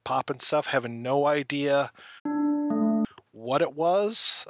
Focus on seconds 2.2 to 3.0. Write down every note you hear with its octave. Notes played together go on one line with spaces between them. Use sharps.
D4
A3